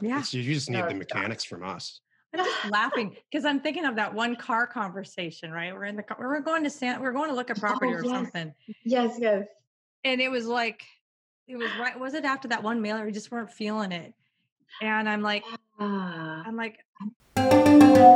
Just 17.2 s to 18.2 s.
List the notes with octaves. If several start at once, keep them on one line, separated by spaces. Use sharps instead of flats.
C4
D4
D4
C4
B3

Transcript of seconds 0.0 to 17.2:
Yeah. It's, you just need no, the mechanics from us. I'm just laughing because i'm thinking of that one car conversation right? We're in the car we're going to san we're going to look at property oh, or yes. something. Yes yes. And it was like it was right was it after that one mailer? We just weren't feeling it. And i'm like uh, i'm like